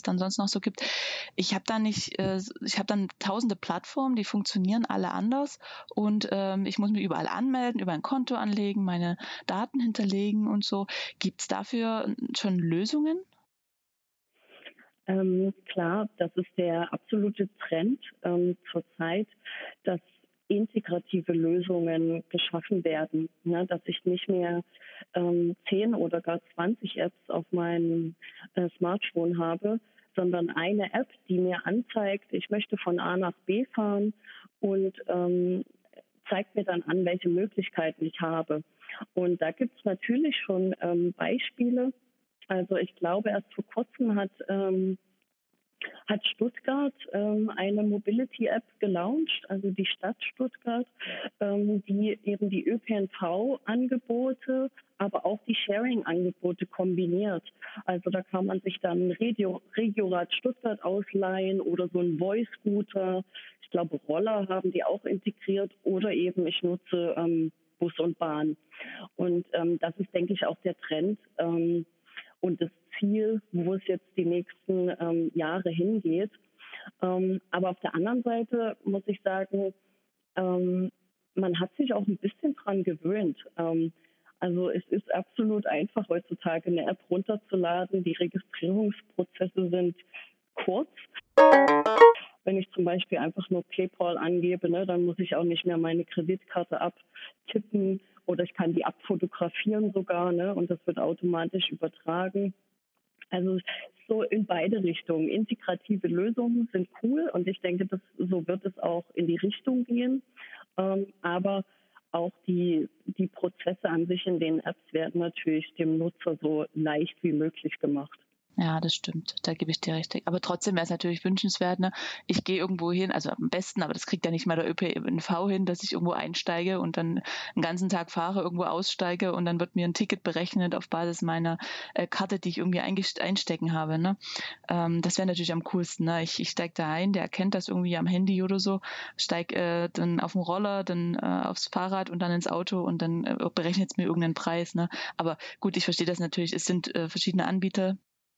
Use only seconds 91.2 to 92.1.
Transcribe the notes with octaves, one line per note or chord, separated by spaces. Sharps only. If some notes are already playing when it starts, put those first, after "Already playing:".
D#4 C#5
G3 C#4
D3
A3
A#4 C#6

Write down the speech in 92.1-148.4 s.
Wenn ich zum Beispiel einfach nur PayPal angebe, ne, dann muss ich auch nicht mehr meine Kreditkarte abtippen oder ich kann die abfotografieren sogar, ne, und das wird automatisch übertragen. Also so in beide Richtungen. Integrative Lösungen sind cool und ich denke, dass so wird es auch in die Richtung gehen. Ähm, aber auch die, die Prozesse an sich in den Apps werden natürlich dem Nutzer so leicht wie möglich gemacht. Ja, das stimmt. Da gebe ich dir recht. Aber trotzdem wäre es natürlich wünschenswert. Ne? Ich gehe irgendwo hin, also am besten, aber das kriegt ja nicht mal der ÖPNV hin, dass ich irgendwo einsteige und dann einen ganzen Tag fahre, irgendwo aussteige und dann wird mir ein Ticket berechnet auf Basis meiner äh, Karte, die ich irgendwie einstecken habe. Ne? Ähm, das wäre natürlich am coolsten. Ne? Ich, ich steige da ein, der erkennt das irgendwie am Handy oder so, steig äh, dann auf den Roller, dann äh, aufs Fahrrad und dann ins Auto und dann äh, berechnet es mir irgendeinen Preis. Ne? Aber gut, ich verstehe das natürlich. Es sind äh, verschiedene Anbieter,